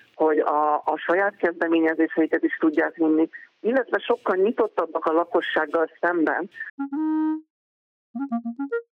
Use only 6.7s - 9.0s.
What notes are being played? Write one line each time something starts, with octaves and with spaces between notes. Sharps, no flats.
C#4
C#4
D#4
A#3
C#4
A#3
A#3
C#4
A#4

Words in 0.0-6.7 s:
hogy a, a saját kezdeményezéseiket is tudják vinni, illetve sokkal nyitottabbak a lakossággal szemben